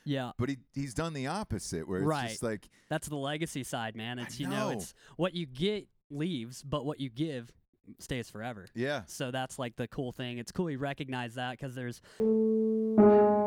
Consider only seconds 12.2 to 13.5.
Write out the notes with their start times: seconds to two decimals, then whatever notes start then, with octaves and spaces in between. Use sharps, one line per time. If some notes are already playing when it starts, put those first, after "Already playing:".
Already playing: A3
12.98 G#3